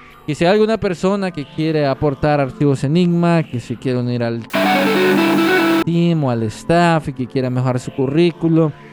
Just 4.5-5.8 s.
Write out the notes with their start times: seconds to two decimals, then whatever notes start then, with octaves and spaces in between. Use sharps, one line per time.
4.55 D3 G3 D4 E5
4.66 F#5
4.75 C#5
4.86 A4
4.96 F#4
5.17 E4
5.38 E4
5.47 F#4
5.57 E4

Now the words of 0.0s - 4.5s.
que si hay alguna persona que quiere aportar archivos Enigma, que se quiere unir al